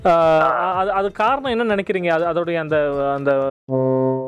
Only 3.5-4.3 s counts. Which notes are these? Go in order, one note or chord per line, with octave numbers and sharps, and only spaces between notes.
C3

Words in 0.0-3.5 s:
அது அது காரணம் என்ன நினைக்கிறீங்க? அது அதோடைய அந்த அந்த